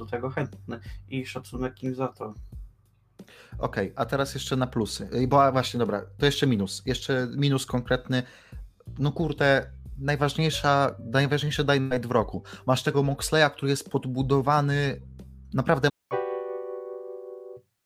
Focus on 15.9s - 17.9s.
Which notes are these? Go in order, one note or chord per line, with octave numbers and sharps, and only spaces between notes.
F#4 G4 B4 D5 C#6